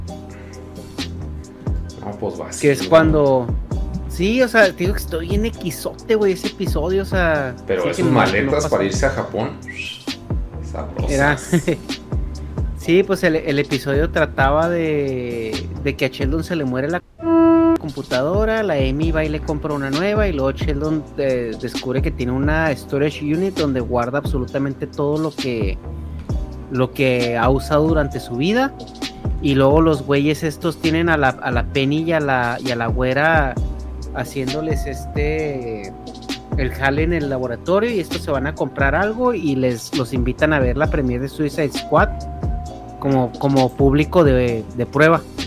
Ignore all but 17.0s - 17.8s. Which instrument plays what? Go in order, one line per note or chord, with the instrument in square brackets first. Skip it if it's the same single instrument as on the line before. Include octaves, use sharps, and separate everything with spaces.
[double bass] E4